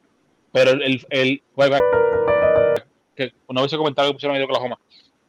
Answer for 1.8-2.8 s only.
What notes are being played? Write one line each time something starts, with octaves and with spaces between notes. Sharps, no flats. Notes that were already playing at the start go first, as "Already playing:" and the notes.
Already playing: B4 D5
A#4
A#4
D5
D#5
D5